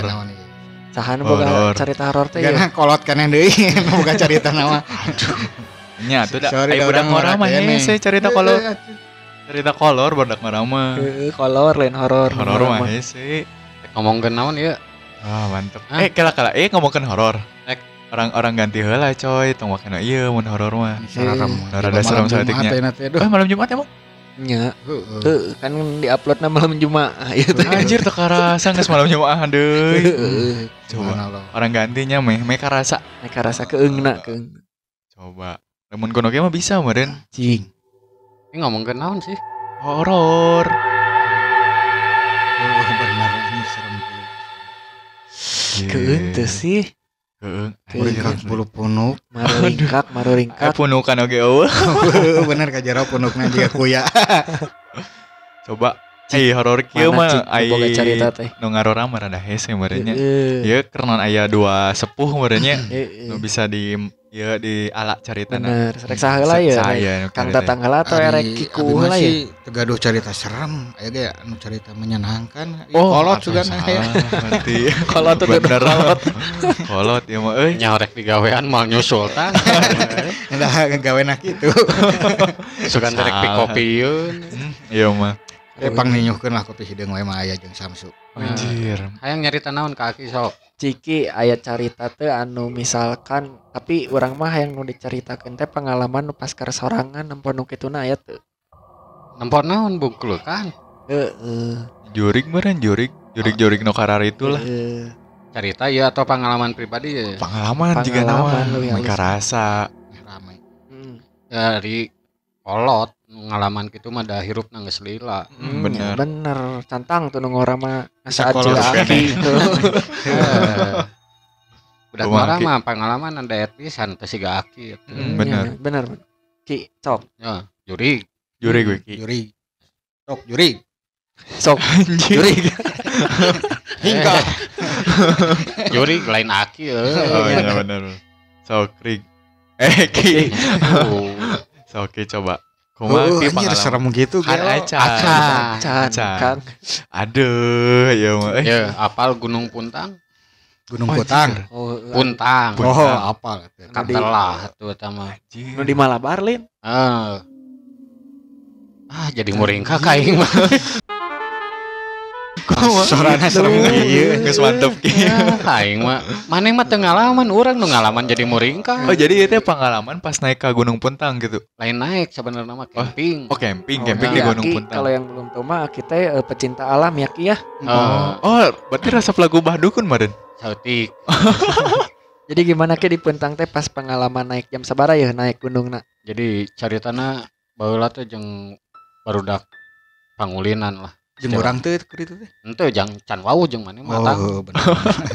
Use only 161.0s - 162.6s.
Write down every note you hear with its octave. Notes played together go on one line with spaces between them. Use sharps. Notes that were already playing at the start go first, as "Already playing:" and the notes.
G#4
F4
D4
A4
A4
G#4
A4
B4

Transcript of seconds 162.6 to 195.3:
Sorana serem Iya, kieu. geus mantep. Ya, kaing mah. Maneh mah teu ngalaman, urang nu ngalaman jadi muring ka. Oh jadi itu pengalaman pas naik ke Gunung Puntang gitu. Lain naik sebenarnya mah camping. Oh camping, Oh, camping di Gunung Ki, Puntang. kalau yang belum tahu mah kita eh, pecinta alam ya Ki ya Oh, Oh, berarti rasa pelagu Bahdukun meren. sautik. jadi gimana Ki di Puntang teh pas pengalaman naik jam sabara ya naik gunung nak Jadi caritana baheula teh jeung barudak pangulinan lah. Jeung urang teu keur itu teh. Henteu jang can wau jeung maneh mah tang. Oh, bener.